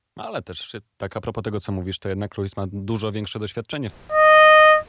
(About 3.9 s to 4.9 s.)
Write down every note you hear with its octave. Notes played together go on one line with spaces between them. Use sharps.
D#5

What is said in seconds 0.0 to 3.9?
Ale też tak a propos tego, co mówisz, to jednak Luis ma dużo większe doświadczenie